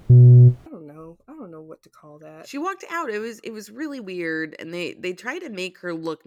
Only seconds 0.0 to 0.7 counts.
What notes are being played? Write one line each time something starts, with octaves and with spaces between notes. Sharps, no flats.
B2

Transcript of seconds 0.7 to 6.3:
don't know. I don't know what to call that. She walked out. It was it was really weird, and they they try to make her look